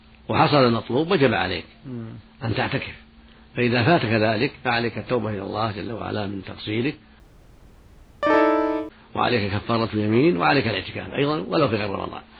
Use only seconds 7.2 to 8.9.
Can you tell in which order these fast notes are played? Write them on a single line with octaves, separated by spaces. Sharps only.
D5 D#4 A4 E4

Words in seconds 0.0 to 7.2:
وحصل المطلوب وجب عليك أن تعتكف. فإذا فاتك ذلك فعليك التوبة إلى الله جل وعلا من تقصيرك